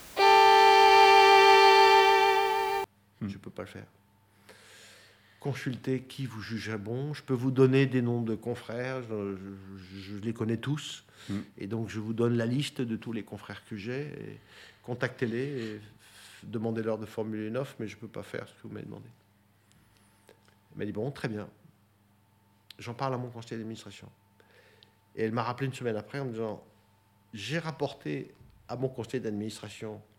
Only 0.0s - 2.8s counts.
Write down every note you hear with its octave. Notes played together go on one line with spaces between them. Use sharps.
G4 A4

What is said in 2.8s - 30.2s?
Hmm. Je ne peux pas le faire. Consultez qui vous jugerait bon. Je peux vous donner des noms de confrères. Je, je- je les connais tous. Hmm. Et donc, je vous donne la liste de tous les confrères que j'ai. Contactez-les demandez-leur de formuler une offre, mais je ne peux pas faire ce que vous m'avez demandé. Elle m'a dit Bon, très bien. J'en parle à mon conseiller d'administration. Et elle m'a rappelé une semaine après en me disant J'ai rapporté à mon conseiller d'administration